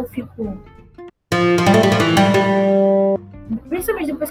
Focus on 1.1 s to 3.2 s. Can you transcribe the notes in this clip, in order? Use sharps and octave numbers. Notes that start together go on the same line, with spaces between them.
F3
F3
G3
A3
G3
F3
E3
G3
G3